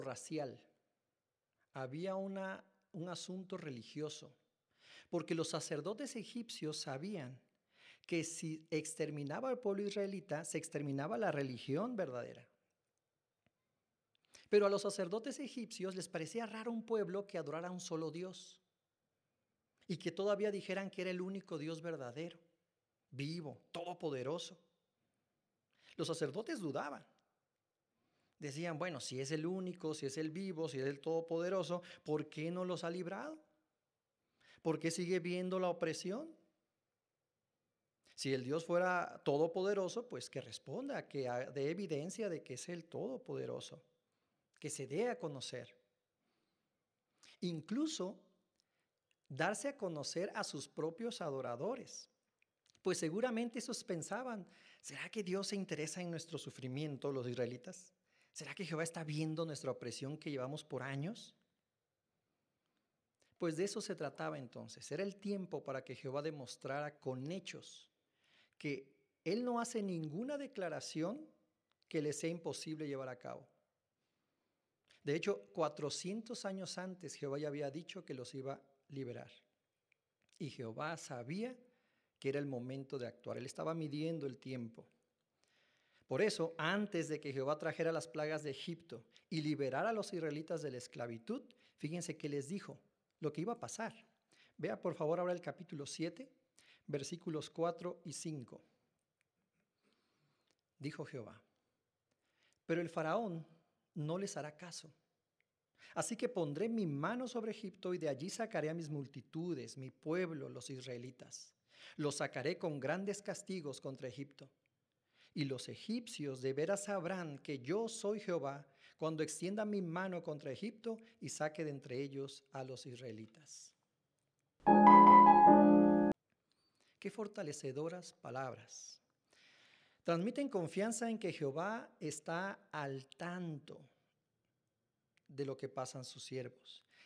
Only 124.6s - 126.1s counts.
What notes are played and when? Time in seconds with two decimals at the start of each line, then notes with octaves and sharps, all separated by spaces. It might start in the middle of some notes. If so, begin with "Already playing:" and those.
124.67 F3 G#3 D4 G#5
124.87 B5
125.07 B5
125.26 G#5
125.46 F3 G#3 D4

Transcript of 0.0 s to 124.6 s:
racial. Había una, un asunto religioso, porque los sacerdotes egipcios sabían que si exterminaba al pueblo israelita, se exterminaba la religión verdadera. Pero a los sacerdotes egipcios les parecía raro un pueblo que adorara a un solo Dios y que todavía dijeran que era el único Dios verdadero, vivo, todopoderoso. Los sacerdotes dudaban. Decían, bueno, si es el único, si es el vivo, si es el todopoderoso, ¿por qué no los ha librado? ¿Por qué sigue viendo la opresión? Si el Dios fuera todopoderoso, pues que responda, que dé evidencia de que es el todopoderoso que se dé a conocer. Incluso darse a conocer a sus propios adoradores. Pues seguramente esos pensaban, ¿será que Dios se interesa en nuestro sufrimiento, los israelitas? ¿Será que Jehová está viendo nuestra opresión que llevamos por años? Pues de eso se trataba entonces. Era el tiempo para que Jehová demostrara con hechos que Él no hace ninguna declaración que le sea imposible llevar a cabo. De hecho, 400 años antes Jehová ya había dicho que los iba a liberar. Y Jehová sabía que era el momento de actuar. Él estaba midiendo el tiempo. Por eso, antes de que Jehová trajera las plagas de Egipto y liberara a los israelitas de la esclavitud, fíjense que les dijo lo que iba a pasar. Vea por favor ahora el capítulo 7, versículos 4 y 5. Dijo Jehová, pero el faraón no les hará caso. Así que pondré mi mano sobre Egipto y de allí sacaré a mis multitudes, mi pueblo, los israelitas. Los sacaré con grandes castigos contra Egipto y los egipcios de veras sabrán que yo soy Jehová cuando extienda mi mano contra Egipto y saque de entre ellos a los israelitas.